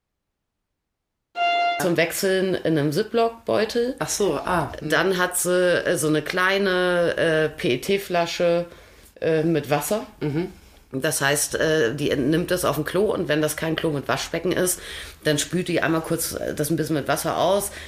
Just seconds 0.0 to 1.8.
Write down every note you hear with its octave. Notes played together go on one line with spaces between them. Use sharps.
F5